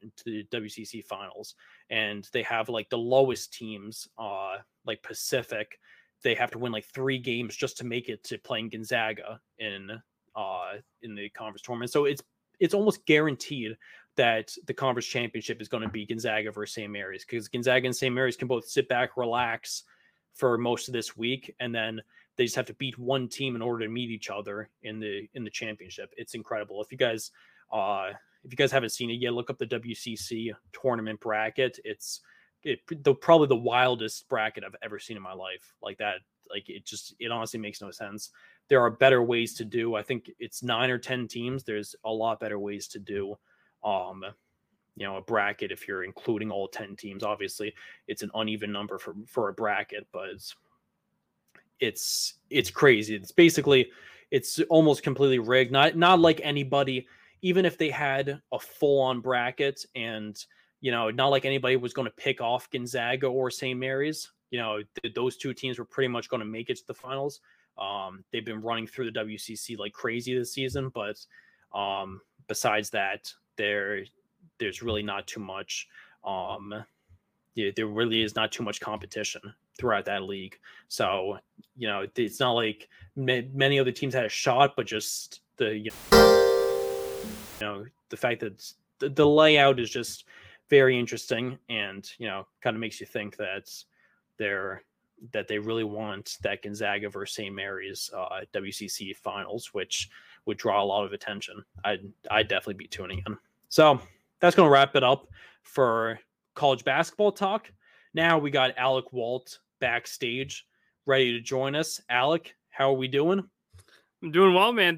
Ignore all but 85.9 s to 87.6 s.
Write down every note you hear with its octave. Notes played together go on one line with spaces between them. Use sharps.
G4 A#4 C5 D5 F5 G5